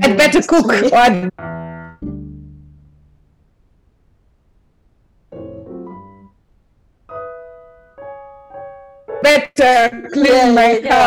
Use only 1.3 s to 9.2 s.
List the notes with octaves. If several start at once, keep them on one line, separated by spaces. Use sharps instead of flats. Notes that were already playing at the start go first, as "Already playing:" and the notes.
E2
D2 G3 A3 D4
F1 A2 C5 C#5
F#3 A3 C4 F4
G2 B5
B4 E5 D#6
C#5 G#5
C#5 G5
A4 B4 C#5 D#5 G#5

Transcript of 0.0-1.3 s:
I better cook or I'd